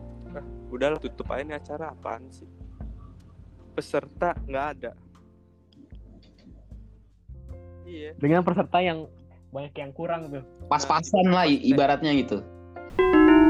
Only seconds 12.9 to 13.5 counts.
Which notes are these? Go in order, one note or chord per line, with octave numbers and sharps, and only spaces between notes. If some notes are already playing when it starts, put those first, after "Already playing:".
F#4
D#4
E4